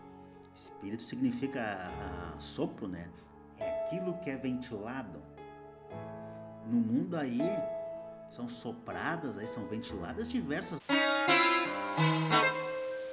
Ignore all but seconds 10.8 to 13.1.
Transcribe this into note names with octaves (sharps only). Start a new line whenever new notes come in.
C#4 D#4
C4 E4 F4
G2
D#3
A3 B3 D#4
C5